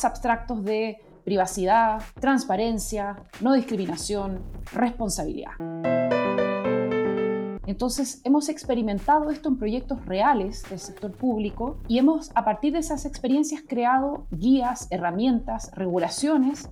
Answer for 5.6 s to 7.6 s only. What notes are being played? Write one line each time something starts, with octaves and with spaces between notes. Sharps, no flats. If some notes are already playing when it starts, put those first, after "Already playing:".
Already playing: E3
B2 C5 E5
B4 D5
G3
B4 D5
B2 A4 C5
A4
G3
A4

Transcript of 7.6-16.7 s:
Entonces, hemos experimentado esto en proyectos reales del sector público y hemos, a partir de esas experiencias, creado guías, herramientas, regulaciones